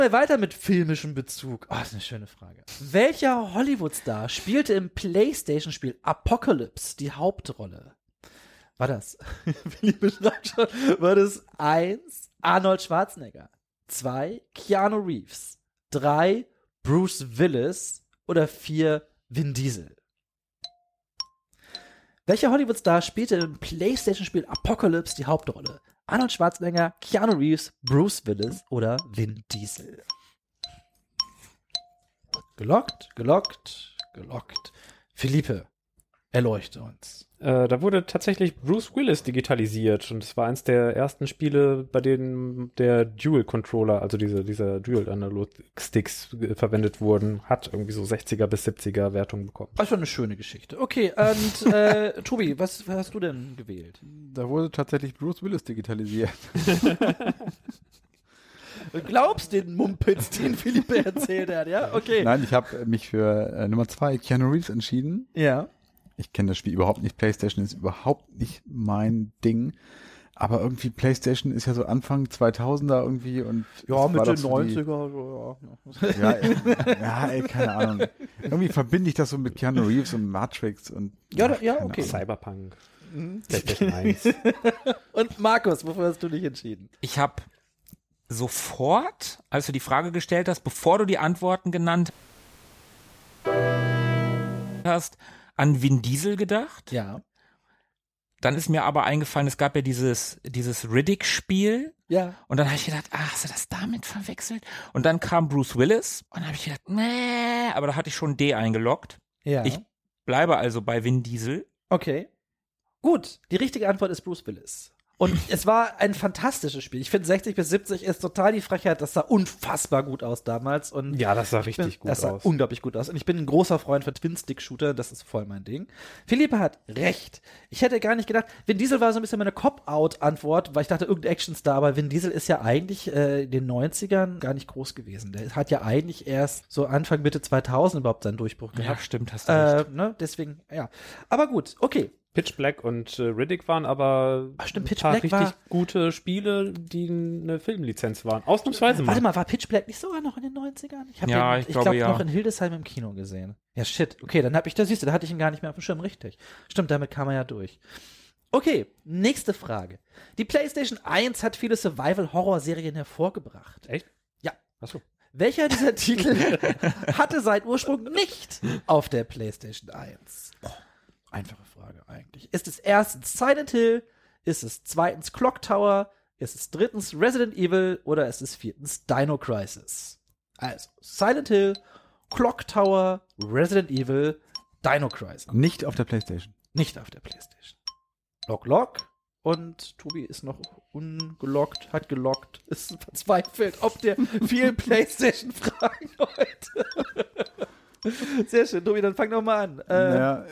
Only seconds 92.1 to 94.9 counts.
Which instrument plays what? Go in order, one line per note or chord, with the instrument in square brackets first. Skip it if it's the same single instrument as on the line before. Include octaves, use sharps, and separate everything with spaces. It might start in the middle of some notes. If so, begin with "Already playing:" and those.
[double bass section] B2 D#3 G3 [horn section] D#4 E4 [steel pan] G4 B4 D5